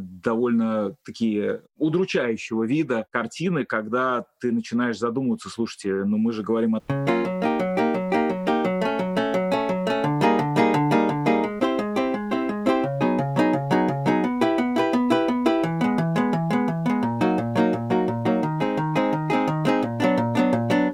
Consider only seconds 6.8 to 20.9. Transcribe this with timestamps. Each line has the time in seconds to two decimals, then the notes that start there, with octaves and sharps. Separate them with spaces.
6.90 C#3
7.07 F#3 A#3 C#4 F4
7.25 F#3
7.42 A#3 D#4 G4
7.59 F#3
7.77 A#3 D#4 G4
7.94 F#3
8.12 A#3 D#4 G4
8.30 F#3
8.47 A#3 D#4 G4
8.65 F#3
8.81 A3 C#4
8.99 F#3
9.17 A3 C#4
9.34 F#3
9.52 A3 C#4
9.69 F#3
9.87 A3 C#4
10.04 D3
10.21 G3 A#3 D#4 G#4
10.39 D3
10.56 G3 A#3 D#4 G#4
10.74 D3
10.91 G3 A#3 D#4 G#4
11.09 D3
11.26 G3 A#3 D#4 G#4
11.44 G#3
11.61 C4 E4 G4 C5
11.79 G#3
11.96 C4 E4 G4 C5
12.14 G#3
12.31 C4 E4 G4 C5
12.49 G#3
12.66 C4 E4 G4 C5
12.84 C#3
13.01 F#3 B3 D#4 G#4
13.19 C#3
13.36 F#3 B3 D#4 G#4
13.53 C#3
13.71 F#3 B3 D#4 G#4
13.88 C#3
14.06 F#3 B3 D#4 G#4
14.24 B3
14.41 E4 G4 B4
14.58 B3
14.76 E4 G4 B4
14.93 B3
15.10 E4 G4 B4
15.28 B3
15.46 E4 G4 B4
15.63 E3
15.81 G#3 B3
15.98 E3
16.16 G#3 B3
16.33 E3
16.50 G#3 B3
16.68 E3
16.86 G#3 B3
17.03 A#2
17.21 F#3 A#3 D#4 F#4
17.38 A#2
17.56 F#3 A#3 D#4 F#4
17.73 A#2
17.90 F#3 A#3 D#4 F#4
18.08 A#2
18.25 F#3 A#3 D#4 F#4
18.43 D#3
18.60 G#3 C4 D#4 G#4
18.77 D#3
18.95 G#3 C4 D#4 G#4
19.13 D#3
19.30 G#3 C4 D#4 G#4
19.48 D#3
19.65 G#3 C4 D#4 G#4
19.83 A#2
20.00 F#3 B3 D4
20.17 A#2
20.35 F#3 B3 D4
20.53 A#2
20.70 F#3 B3 D4